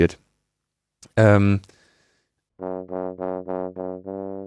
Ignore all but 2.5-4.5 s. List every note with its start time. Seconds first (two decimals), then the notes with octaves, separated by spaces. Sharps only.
2.60 F#2
2.90 F#2
3.19 F#2
3.47 F#2
3.76 F#2
4.05 G2